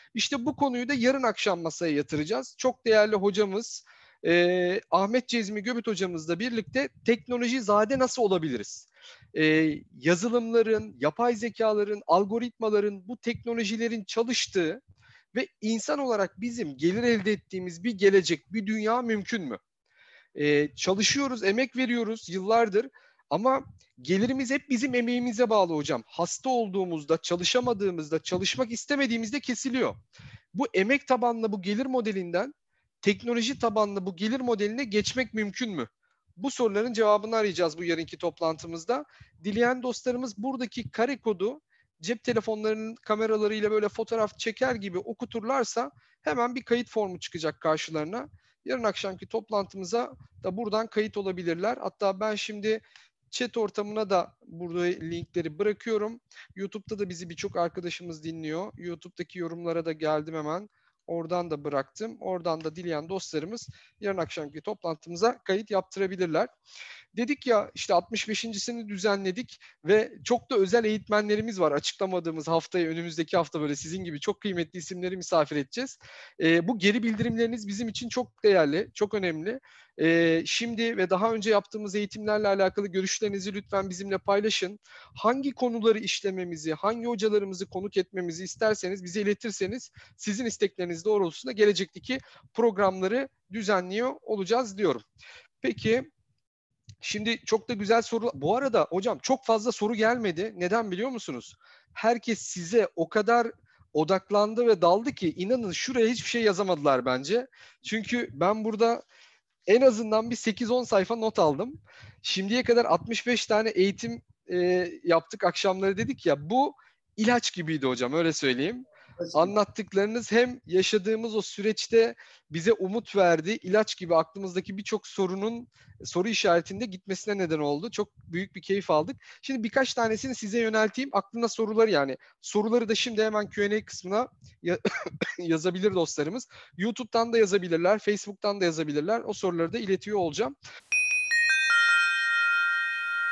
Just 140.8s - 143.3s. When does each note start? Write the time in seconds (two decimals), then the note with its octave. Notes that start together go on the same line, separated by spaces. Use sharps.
140.92 D#7
141.11 D#7
141.31 A#6
141.49 G6
141.70 F6
141.89 F6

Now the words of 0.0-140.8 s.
İşte bu konuyu da yarın akşam masaya yatıracağız. Çok değerli hocamız e, Ahmet Cezmi Göbüt hocamızla birlikte teknoloji zade nasıl olabiliriz? E, yazılımların, yapay zekaların, algoritmaların, bu teknolojilerin çalıştığı ve insan olarak bizim gelir elde ettiğimiz bir gelecek, bir dünya mümkün mü? E, çalışıyoruz, emek veriyoruz yıllardır ama gelirimiz hep bizim emeğimize bağlı hocam. Hasta olduğumuzda, çalışamadığımızda, çalışmak istemediğimizde kesiliyor. Bu emek tabanlı bu gelir modelinden teknoloji tabanlı bu gelir modeline geçmek mümkün mü? Bu soruların cevabını arayacağız bu yarınki toplantımızda. Dileyen dostlarımız buradaki kare kodu cep telefonlarının kameralarıyla böyle fotoğraf çeker gibi okuturlarsa hemen bir kayıt formu çıkacak karşılarına. Yarın akşamki toplantımıza da buradan kayıt olabilirler. Hatta ben şimdi chat ortamına da burada linkleri bırakıyorum. YouTube'da da bizi birçok arkadaşımız dinliyor. YouTube'daki yorumlara da geldim hemen. Oradan da bıraktım. Oradan da dileyen dostlarımız yarın akşamki toplantımıza kayıt yaptırabilirler. Dedik ya işte 65.sini düzenledik ve çok da özel eğitmenlerimiz var. Açıklamadığımız haftaya önümüzdeki hafta böyle sizin gibi çok kıymetli isimleri misafir edeceğiz. E, bu geri bildirimleriniz bizim için çok değerli, çok önemli. E, şimdi ve daha önce yaptığımız eğitimlerle alakalı görüşlerinizi lütfen bizimle paylaşın. Hangi konuları işlememizi, hangi hocalarımızı konuk etmemizi isterseniz bize iletirseniz sizin istekleriniz doğrultusunda gelecekteki programları düzenliyor olacağız diyorum. Peki Şimdi çok da güzel soru. Bu arada hocam çok fazla soru gelmedi. Neden biliyor musunuz? Herkes size o kadar odaklandı ve daldı ki inanın şuraya hiçbir şey yazamadılar bence. Çünkü ben burada en azından bir 8-10 sayfa not aldım. Şimdiye kadar 65 tane eğitim e, yaptık akşamları dedik ya bu ilaç gibiydi hocam öyle söyleyeyim. Anlattıklarınız hem yaşadığımız o süreçte bize umut verdi, ilaç gibi aklımızdaki birçok sorunun soru işaretinde gitmesine neden oldu. Çok büyük bir keyif aldık. Şimdi birkaç tanesini size yönelteyim. Aklına soruları yani. Soruları da şimdi hemen Q&A kısmına yazabilir dostlarımız. YouTube'dan da yazabilirler, Facebook'tan da yazabilirler. O soruları da iletiyor olacağım.